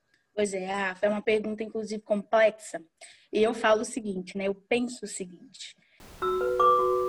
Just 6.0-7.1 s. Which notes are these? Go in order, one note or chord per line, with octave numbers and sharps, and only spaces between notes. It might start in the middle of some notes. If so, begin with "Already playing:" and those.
F#4 E6
B4
B4 D6
F#4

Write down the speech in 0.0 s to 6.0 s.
Pois é, Rafa, é uma pergunta inclusive complexa. E eu falo o seguinte, né? Eu penso o seguinte: